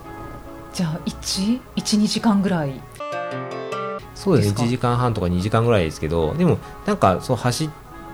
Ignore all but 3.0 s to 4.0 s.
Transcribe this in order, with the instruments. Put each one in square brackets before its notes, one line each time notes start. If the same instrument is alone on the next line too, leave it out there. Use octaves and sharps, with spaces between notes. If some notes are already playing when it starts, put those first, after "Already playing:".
Already playing: [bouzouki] D4
F3
C3
A3
G3